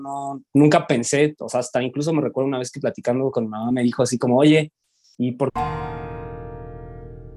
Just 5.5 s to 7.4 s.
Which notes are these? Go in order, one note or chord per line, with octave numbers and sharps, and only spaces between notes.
E1 F#2 A2 D#3 A#3 F#5 A5 C6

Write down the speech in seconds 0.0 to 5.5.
no, nunca pensé, o sea, hasta incluso me recuerdo una vez que platicando con mi mamá me dijo así como, oye, ¿y por